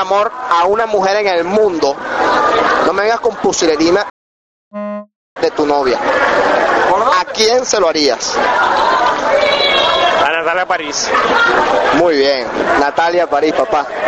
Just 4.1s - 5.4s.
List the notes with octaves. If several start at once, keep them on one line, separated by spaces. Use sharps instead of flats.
G#3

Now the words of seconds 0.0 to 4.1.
amor a una mujer en el mundo, no me vengas con pusilerina